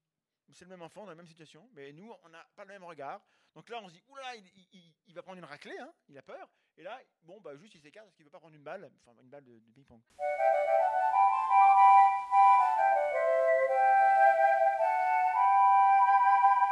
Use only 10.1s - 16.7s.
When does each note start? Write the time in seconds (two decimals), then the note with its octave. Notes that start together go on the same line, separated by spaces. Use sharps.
10.19 D5 F#5
10.37 E5 G5
10.51 D5 F#5
10.65 E5 G5
10.79 F#5 A5
10.92 F#5 A5
11.12 G5 B5
11.29 A5 C6
11.49 G5 B5
11.60 D6
11.67 C6
11.75 G5 B5
12.30 G5 B5
12.58 F#5 A5
12.76 E5 G5
12.95 D5 F#5
13.13 C5 E5
13.68 E5 G5
14.79 F#5 A5
15.34 G5 B5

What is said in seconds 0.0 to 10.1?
C'est le même enfant dans la même situation, mais nous, on n'a pas le même regard. Donc là, on se dit, oula, il, il, va prendre une raclée, hein, il a peur. Et là, bon, bah, juste il s'écarte parce qu'il ne veut pas prendre une balle, enfin une balle de, ping-pong.